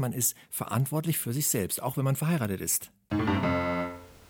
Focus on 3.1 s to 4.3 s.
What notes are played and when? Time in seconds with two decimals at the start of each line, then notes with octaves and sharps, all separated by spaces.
3.11 G#2
3.19 A2
3.27 G2
3.35 C3
3.43 F2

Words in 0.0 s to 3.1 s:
Man ist verantwortlich für sich selbst. Auch wenn man verheiratet ist,